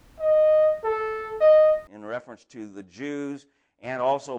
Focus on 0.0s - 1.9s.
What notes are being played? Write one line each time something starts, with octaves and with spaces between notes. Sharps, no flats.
D#5
A4
D#5